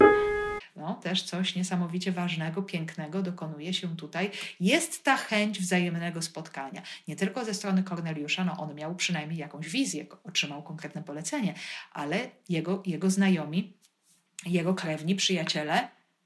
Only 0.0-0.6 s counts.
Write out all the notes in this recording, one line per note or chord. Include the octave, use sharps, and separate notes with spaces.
G#4